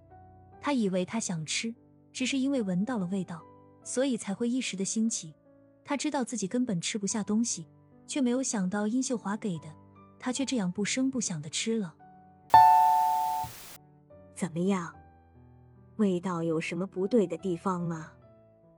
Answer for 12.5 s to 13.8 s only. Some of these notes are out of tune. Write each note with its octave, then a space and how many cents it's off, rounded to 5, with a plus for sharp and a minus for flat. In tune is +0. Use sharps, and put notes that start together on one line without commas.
F#5 -15 A5 +10